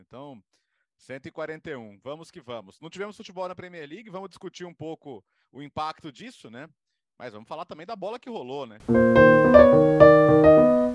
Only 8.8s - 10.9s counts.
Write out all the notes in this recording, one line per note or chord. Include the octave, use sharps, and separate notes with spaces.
A#2
C5
D#3 C5
B3
D5
C#5
D#3
D#3 D5
D#3
D#5
B3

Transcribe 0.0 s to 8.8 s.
Então, 141, vamos que vamos. Não tivemos futebol na Premier League, vamos discutir um pouco o impacto disso, né? Mas vamos falar também da bola que rolou, né?